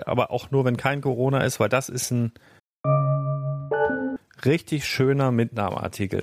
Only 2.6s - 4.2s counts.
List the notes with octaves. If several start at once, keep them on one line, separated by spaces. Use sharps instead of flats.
C#3 D#5 D6
A4 D5 G#5 A5 F#6
C4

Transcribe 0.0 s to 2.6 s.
aber auch nur, wenn kein Corona ist, weil das ist ein